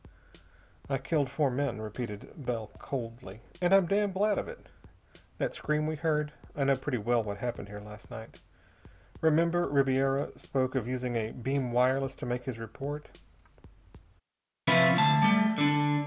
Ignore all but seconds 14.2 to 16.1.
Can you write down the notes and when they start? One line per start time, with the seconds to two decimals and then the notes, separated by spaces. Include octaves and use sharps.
14.68 C3 F3 C#4 E4 F4 B4
14.97 D2 A5
15.22 G3 A3
15.58 D3 D4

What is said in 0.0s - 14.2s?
I killed four men, repeated Bell coldly, and I'm damn glad of it. That scream we heard, I know pretty well what happened here last night. Remember Ribiera spoke of using a beam wireless to make his report?